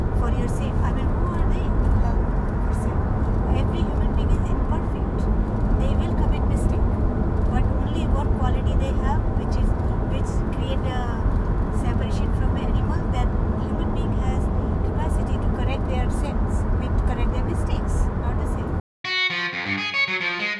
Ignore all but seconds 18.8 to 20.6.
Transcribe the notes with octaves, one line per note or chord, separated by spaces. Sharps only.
F#4
F3
F2
G2
G#4
C#5
F#3
F3
G#3